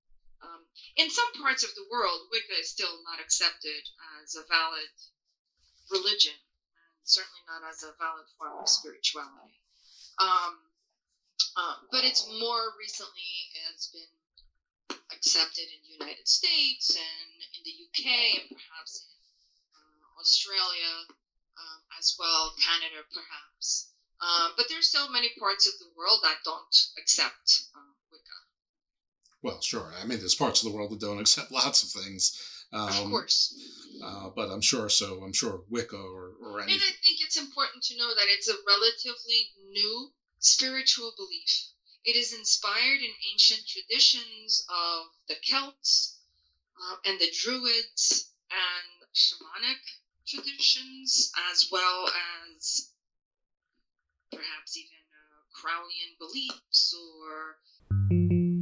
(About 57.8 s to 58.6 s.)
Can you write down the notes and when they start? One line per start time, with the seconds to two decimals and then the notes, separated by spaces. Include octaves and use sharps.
57.91 G2
58.11 F3
58.30 F3